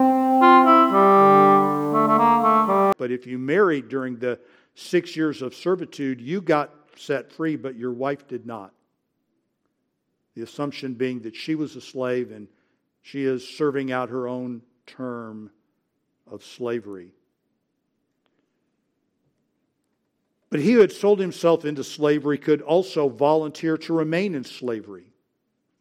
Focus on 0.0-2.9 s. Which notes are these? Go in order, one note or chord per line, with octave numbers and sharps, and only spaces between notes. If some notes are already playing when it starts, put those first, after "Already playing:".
Already playing: C4
F4
E4
G3
D3
A3
A3
A#3
A3
G3